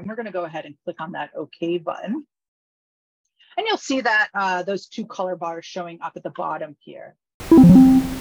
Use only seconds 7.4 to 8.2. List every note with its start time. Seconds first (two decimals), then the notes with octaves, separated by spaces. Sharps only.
7.51 E4
7.57 C4
7.63 F3
7.69 F#3
7.75 C4